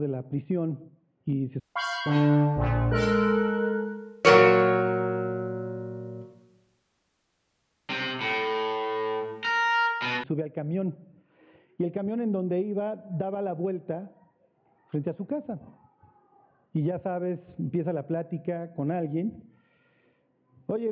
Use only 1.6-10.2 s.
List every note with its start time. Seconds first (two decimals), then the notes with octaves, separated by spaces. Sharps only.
1.75 F5 B5 C#6 F6 G6
2.06 D3 D4
2.56 A#1 A#2
2.91 G#3 A4 A#4 F#6
4.25 A#2 F#3 A#4 C#5
7.90 C3
8.21 A2
9.45 A#4
10.02 B2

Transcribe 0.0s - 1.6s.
de la prisión y se